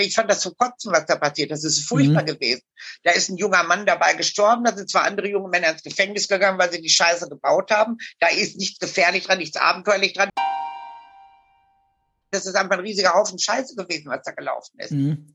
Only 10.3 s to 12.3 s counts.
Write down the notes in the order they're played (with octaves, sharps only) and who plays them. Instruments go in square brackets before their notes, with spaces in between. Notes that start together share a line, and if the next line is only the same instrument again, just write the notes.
[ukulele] F5 G5 A#5 B5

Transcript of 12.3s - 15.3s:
Das ist einfach ein riesiger Haufen Scheiße gewesen, was da gelaufen ist. Mhm.